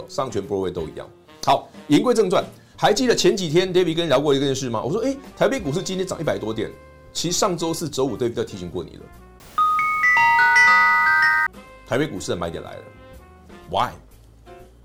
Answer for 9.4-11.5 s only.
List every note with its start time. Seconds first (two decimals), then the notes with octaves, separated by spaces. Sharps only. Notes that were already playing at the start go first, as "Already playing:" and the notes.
9.58 D#6
9.79 C#7
10.03 B6
10.17 A#5
10.39 F#6
10.56 B6
10.67 D#6
11.06 G6
11.22 A#6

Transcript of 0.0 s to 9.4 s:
上权、波位都一样。好，言归正传，还记得前几天 David 跟你聊过一个件事吗？我说，哎、台北股市今天涨一百多点，其实上周四、周五 David 都提醒过你了，